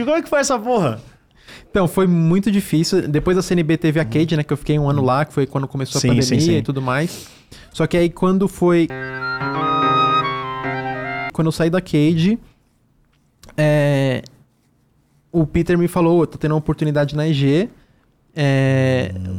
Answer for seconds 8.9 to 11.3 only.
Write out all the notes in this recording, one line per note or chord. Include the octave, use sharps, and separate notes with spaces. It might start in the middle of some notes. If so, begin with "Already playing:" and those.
Already playing: C3
G6
G6
F6
C#3 F6
D#3 C#6
D#6
C#3
C3
C#6
C6
C3 F5
G5
G5
D#5
F5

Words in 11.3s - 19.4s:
Quando eu saí da Cade, é, o Peter me falou, "Ô, eu tô tendo uma oportunidade na EG. é,